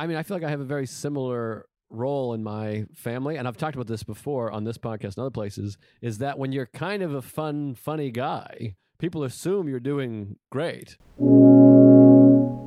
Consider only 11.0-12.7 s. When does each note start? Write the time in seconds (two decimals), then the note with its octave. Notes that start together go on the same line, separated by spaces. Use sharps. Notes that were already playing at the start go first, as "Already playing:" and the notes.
11.20 B2 G#3 C#4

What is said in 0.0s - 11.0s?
I mean, I feel like I have a very similar role in my family, and I've talked about this before on this podcast and other places. Is that when you're kind of a fun, funny guy, people assume you're doing great.